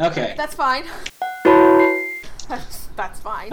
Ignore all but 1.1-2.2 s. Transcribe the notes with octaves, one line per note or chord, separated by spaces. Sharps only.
F#5
E4 F#4 B4 C#5 A5 B5
C7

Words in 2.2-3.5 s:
That's that's fine.